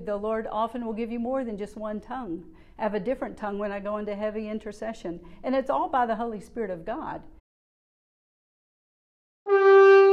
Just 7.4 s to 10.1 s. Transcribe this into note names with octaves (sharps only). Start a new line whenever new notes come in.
G4